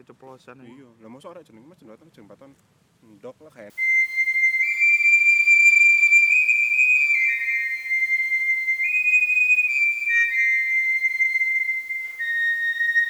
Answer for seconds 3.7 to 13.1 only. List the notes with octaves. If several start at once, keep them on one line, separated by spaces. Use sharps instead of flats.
C7
D7
D#7
D7
D#7
D7
C7
A#6
C7
D#7
D7
D7
A#6
C7
A#6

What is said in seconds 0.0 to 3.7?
keceplosan ya Iya, lah mosok arek jeneng Mas jembatan jembatan ndok lah kayak